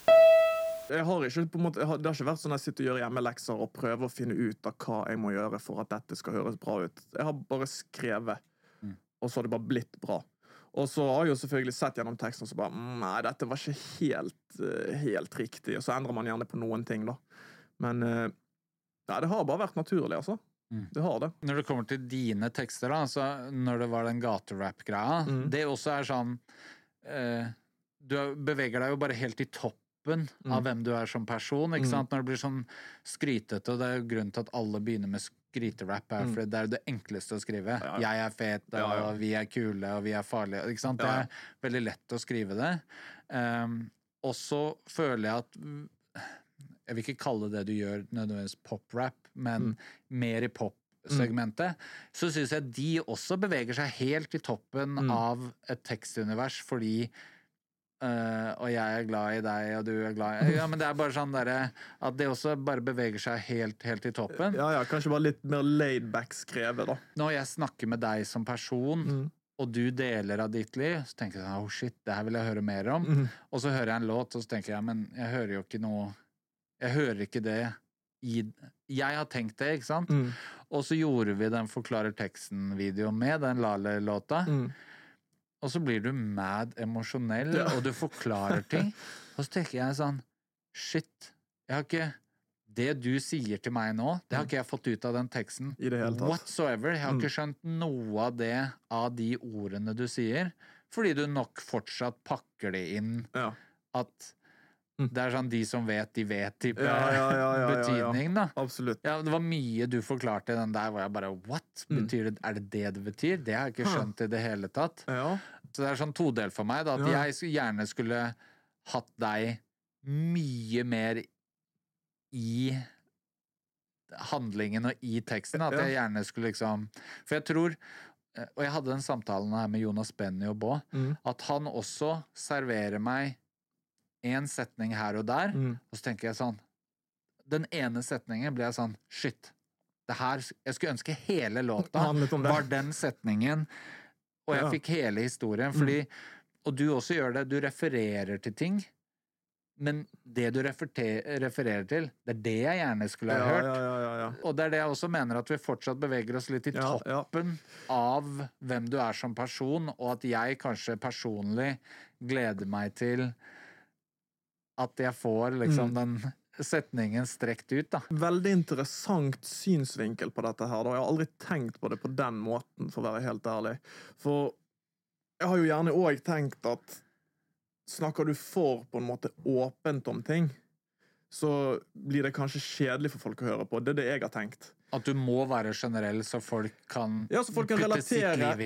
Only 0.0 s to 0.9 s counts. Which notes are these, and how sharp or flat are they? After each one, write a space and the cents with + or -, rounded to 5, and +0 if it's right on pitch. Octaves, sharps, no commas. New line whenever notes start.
E5 -20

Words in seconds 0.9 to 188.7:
har ikke, på måte, har, det har ikke vært sånn at jeg sitter og gjør hjemmelekser og prøver å finne ut av hva jeg må gjøre for at dette skal høres bra ut. Jeg har bare skrevet, og så har det bare blitt bra. Og så har jeg jo selvfølgelig sett gjennom teksten og så bare mm, Nei, dette var ikke helt, eh, helt riktig. Og så endrer man gjerne på noen ting, da. Men eh, nei, det har bare vært naturlig, altså. Det har det. Når det kommer til dine tekster, da, altså når det var den gaterap-greia, Mm. det også er sånn eh, Du er- beveger deg jo bare helt i toppen Mm. av hvem du er som person, ikke sant? Når det blir sånn skrytete, og det er jo grunnen til at alle begynner med skryterap, er fordi det er jo det enkleste å skrive. Mm. Ja, ja. Jeg er fet, og Ja, ja. vi er kule, og vi er farlige. Ikke sant? Det er veldig lett å skrive det. Um, og så føler jeg at Jeg vil ikke kalle det du gjør nødvendigvis pop-rap, men Mm. mer i pop-segmentet. Så syns jeg de også beveger seg helt i toppen Mm. av et tekstunivers, fordi øh, og jeg er glad i deg, og du er glad i Ja, men det er bare sånn derre At det også bare beveger seg helt, helt i toppen. Ja, ja, Kanskje bare litt mer laidback skrevet, da. Når jeg snakker med deg som person, Mm. og du deler av ditt liv, så tenker jeg sånn, oh shit, det her vil jeg høre mer om. Mm. Og så hører jeg en låt, og så tenker jeg, men jeg hører jo ikke noe Jeg hører ikke det i Jeg har tenkt det, ikke sant? Mm. Og så gjorde vi den Forklarer teksten-videoen med den Lale-låta. Mm. Og så blir du mad emosjonell, Ja. og du forklarer ting. Og så tenker jeg sånn Shit, jeg har ikke det du sier til meg nå, det har ikke jeg fått ut av den teksten. I det hele tatt. Mm. Whatsoever. Jeg har ikke skjønt noe av det av de ordene du sier, fordi du nok fortsatt pakker det inn Ja. at det er sånn de som vet, de vet-type Mm. Ja, ja, ja, betydning, da. Absolutt. Ja, det var mye du forklarte i den der hvor jeg bare What? Betyr det, er det det det betyr? Det har jeg ikke skjønt i det hele tatt. Ja. Så det er sånn todelt for meg, da. At jeg gjerne skulle hatt deg mye mer i handlingen og i teksten. At jeg gjerne skulle liksom For jeg tror eh, Og jeg hadde den samtalen her med Jonas Benny og Baa. Mm. At han også serverer meg én setning her og der, Mm. og så tenker jeg sånn Den ene setningen ble jeg sånn Shit. Det her, jeg skulle ønske hele låta var den setningen, og jeg Ja. fikk hele historien. Fordi, Og du også gjør det. Du refererer til ting. Men det du refererer til, det er det jeg gjerne skulle ha hørt. ja, ja. Og det er det jeg også mener, at vi fortsatt beveger oss litt i toppen av hvem du er som person, og at jeg kanskje personlig gleder meg til at jeg får liksom Mm. den setningen strekt ut, da. Veldig interessant synsvinkel på dette her. Da. Jeg har aldri tenkt på det på den måten, for å være helt ærlig. For jeg har jo gjerne òg tenkt at snakker du for på en måte åpent om ting, så blir det kanskje kjedelig for folk å høre på. Det er det jeg har tenkt. At du må være generell, så folk kan, Ja, så folk kan putte sitt liv